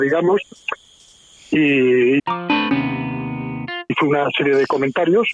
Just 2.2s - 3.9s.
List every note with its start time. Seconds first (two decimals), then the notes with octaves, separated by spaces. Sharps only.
2.27 F3 A#5 D6
2.50 A3 C4 D4 B4
2.71 D#2 C3 B3 C#4
3.68 F4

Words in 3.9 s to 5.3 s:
hizo una serie de comentarios